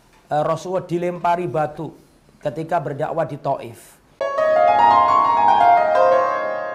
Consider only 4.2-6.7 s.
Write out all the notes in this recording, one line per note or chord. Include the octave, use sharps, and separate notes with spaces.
C#5
D#5
F5
G#5
A#5
C6
C#6
A#5
G#5
G5
F5
D#5
C5
C#5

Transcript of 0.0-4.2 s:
uh, Rasulullah dilempari batu ketika berdakwah di Taif.